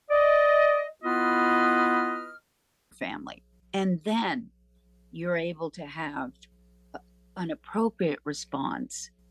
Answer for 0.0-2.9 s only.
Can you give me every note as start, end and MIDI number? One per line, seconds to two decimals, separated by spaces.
0.10 0.85 74
0.10 0.85 75
1.04 2.33 59
1.04 2.33 64
1.04 2.33 65
1.04 2.33 71
1.04 2.33 75
1.04 2.33 89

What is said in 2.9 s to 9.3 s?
family. And then you're able to have an appropriate response